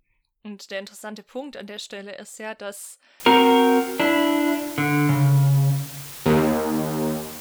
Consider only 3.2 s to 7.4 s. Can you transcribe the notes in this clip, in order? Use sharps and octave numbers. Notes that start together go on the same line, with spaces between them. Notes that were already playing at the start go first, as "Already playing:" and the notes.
C4 F#4 A#4
D4 E4
D3
C#3
D#2